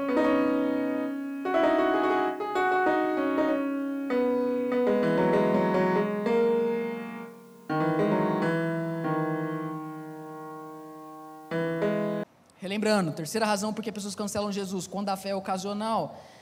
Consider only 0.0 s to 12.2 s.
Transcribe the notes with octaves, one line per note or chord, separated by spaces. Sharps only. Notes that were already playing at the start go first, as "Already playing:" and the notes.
Already playing: C#4
B3
D#4
C#4
F#4
E4
D#4
F#4
G#4
F#4
G#4
G#4
F#4
F#4
D#4
C#4
D#4
C#4
B3
B3
G#3
E3
F#3
G#3
F#3
F#3
G#3
A#3
D#3
E3
G#3
F#3
E3
D#3
E3
G#3